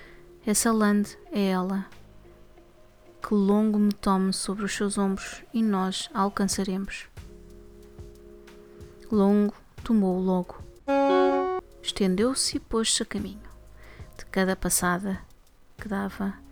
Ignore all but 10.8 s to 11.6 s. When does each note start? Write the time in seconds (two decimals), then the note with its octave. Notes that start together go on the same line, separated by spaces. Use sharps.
10.87 C#4
11.09 F#4
11.31 F#4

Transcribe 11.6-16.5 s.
estendeu-se e pôs-se a caminho. Cada passada que dava